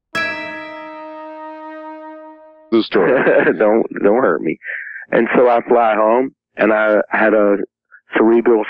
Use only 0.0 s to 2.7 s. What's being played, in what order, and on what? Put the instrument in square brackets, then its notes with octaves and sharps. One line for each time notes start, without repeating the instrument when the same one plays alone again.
[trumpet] D#4 [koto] E5 [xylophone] G#6 D7